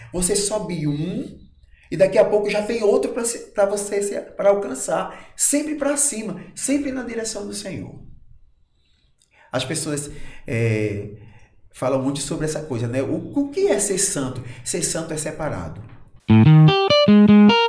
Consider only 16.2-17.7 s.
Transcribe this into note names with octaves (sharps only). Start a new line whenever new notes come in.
A2
D#3
G4
D5
G#3
G#3
A#4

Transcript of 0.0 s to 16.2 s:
Você sobe um, e daqui a pouco já tem outro para você para alcançar, sempre para cima, sempre na direção do Senhor. As pessoas é, falam muito sobre essa coisa, né? O, o que é ser santo? Ser santo é separado.